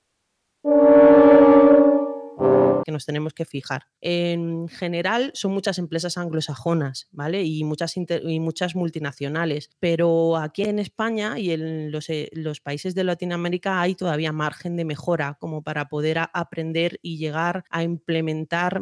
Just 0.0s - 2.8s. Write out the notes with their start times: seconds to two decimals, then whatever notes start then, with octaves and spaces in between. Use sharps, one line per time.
0.67 C#4 D4 A#4 C#5 D5
2.40 E2 G2 C3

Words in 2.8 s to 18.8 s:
que nos tenemos que fijar. En general son muchas empresas anglosajonas, ¿vale? Y muchas, y muchas multinacionales, pero aquí en España y en los, eh, los países de Latinoamérica hay todavía margen de mejora como para poder aprender y llegar a implementar